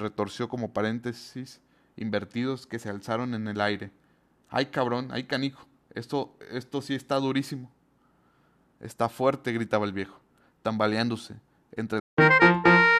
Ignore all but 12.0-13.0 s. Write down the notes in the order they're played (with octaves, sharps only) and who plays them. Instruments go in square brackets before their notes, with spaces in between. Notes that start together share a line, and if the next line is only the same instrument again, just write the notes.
[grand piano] D#3 [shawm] A#4
[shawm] C5
[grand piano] F3 [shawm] A#4
[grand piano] F3 [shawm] A#4